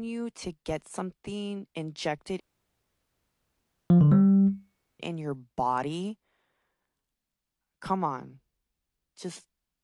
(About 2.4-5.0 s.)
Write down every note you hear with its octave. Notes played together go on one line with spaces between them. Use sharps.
F3
D3
G3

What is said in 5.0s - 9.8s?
in your body, come on. Just